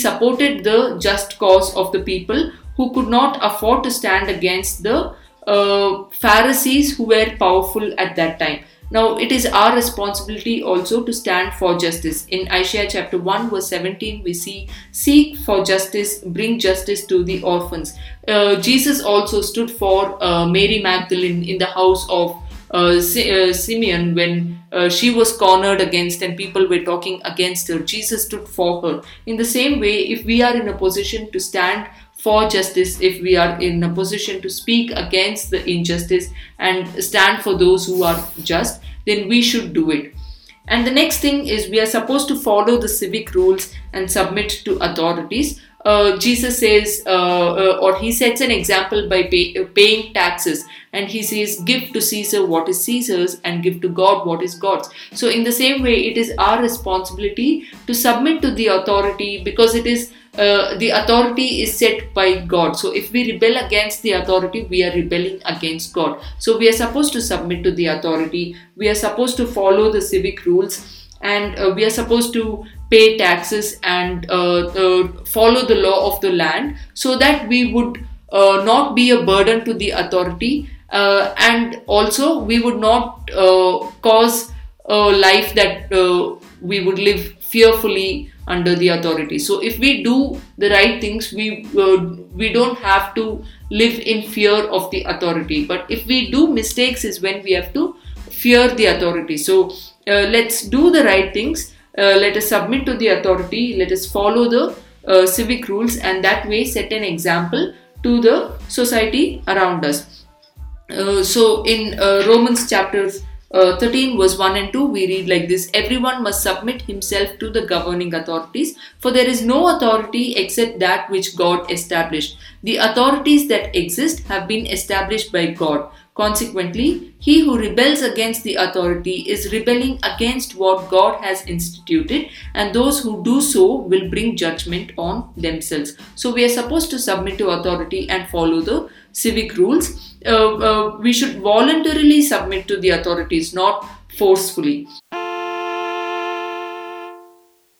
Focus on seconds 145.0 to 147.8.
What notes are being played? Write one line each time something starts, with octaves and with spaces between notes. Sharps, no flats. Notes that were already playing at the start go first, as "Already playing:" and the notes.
F4 A4